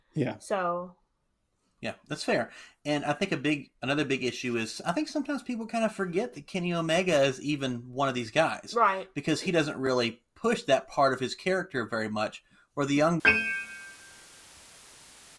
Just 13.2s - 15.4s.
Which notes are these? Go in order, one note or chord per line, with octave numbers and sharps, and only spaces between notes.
G6 C#7 D#7 E7